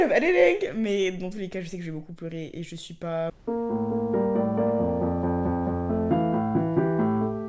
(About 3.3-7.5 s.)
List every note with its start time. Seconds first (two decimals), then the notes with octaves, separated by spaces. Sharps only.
3.47 A#3
3.69 A2
3.91 A#3
4.13 G3 A#4
4.35 A2 D5
4.57 A#3 D5
4.79 F2
5.01 F2
5.23 F2
5.45 F2
5.67 F2
5.89 A3
6.11 E3 F5
6.33 A2
6.55 E3
6.77 E3 G4
6.98 A2
7.21 A3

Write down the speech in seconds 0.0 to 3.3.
of Editing. Mais dans tous les cas, je sais que je vais beaucoup pleurer et je suis pas.